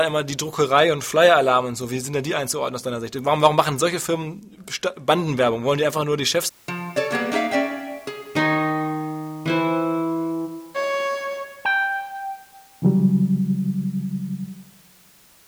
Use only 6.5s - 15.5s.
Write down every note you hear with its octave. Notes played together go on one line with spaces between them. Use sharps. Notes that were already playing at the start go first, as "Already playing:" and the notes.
F3
A4 C#5 D5
G3 A#3 B3 G#4
A#3 D#4 G#4 E5 F5
C#4 D5 E5 G5
G#4
D#3 D#4 C#5 C6
E3 E4 C5
C#5
G5
C#3 E3 F#3 G3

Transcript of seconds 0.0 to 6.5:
immer die Druckerei und Flyer-Alarm und so. Wie sind denn die einzuordnen aus deiner Sicht? Warum, warum machen solche Firmen Bandenwerbung? Wollen die einfach nur die Chefs